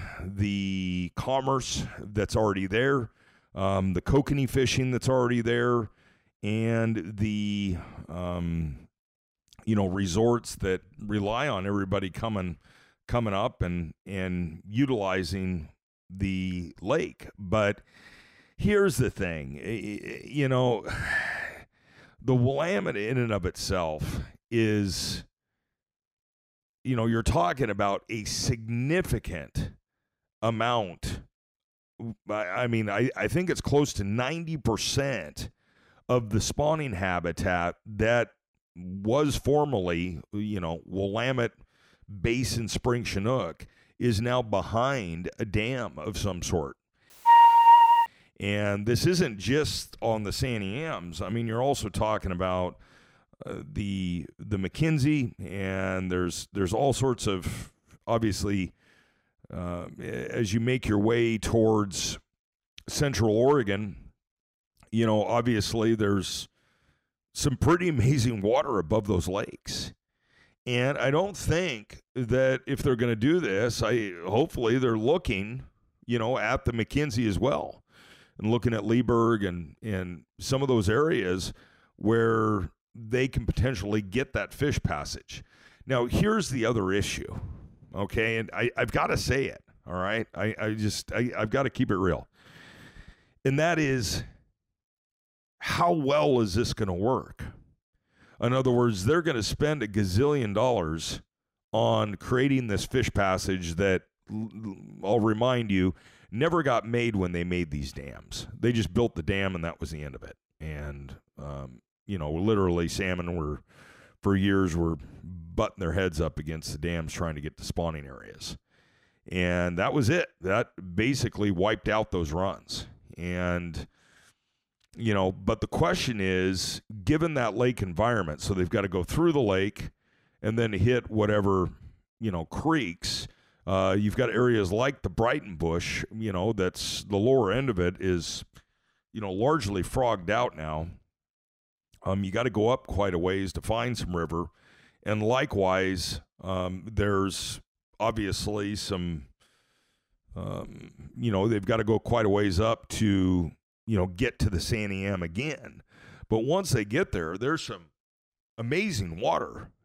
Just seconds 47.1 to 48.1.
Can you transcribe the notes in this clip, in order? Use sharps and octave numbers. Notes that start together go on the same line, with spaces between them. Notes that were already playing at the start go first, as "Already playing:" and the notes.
A#5